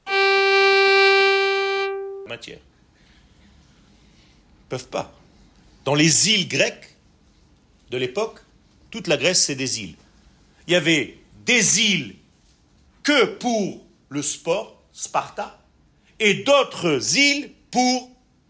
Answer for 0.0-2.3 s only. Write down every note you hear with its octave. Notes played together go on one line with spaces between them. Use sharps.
G4